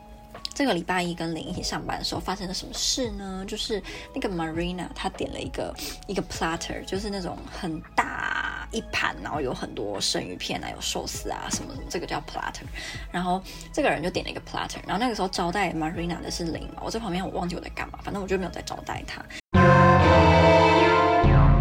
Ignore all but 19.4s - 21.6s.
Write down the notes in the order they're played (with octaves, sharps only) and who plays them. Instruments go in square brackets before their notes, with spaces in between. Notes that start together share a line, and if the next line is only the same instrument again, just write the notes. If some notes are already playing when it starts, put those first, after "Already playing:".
[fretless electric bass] F#2 C#3 [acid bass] F#3 [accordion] F4 C5
[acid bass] E2 [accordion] E3 D#4 [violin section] E4 A4 C5
[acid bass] F4
[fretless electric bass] E1 C#3 [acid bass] A2